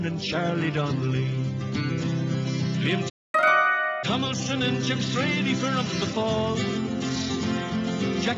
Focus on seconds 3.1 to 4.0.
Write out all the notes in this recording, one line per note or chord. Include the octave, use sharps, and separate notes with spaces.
D#5 F5 F#5 D6